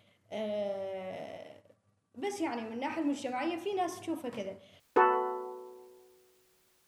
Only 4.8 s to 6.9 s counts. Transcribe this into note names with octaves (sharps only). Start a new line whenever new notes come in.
F#4 A4 B4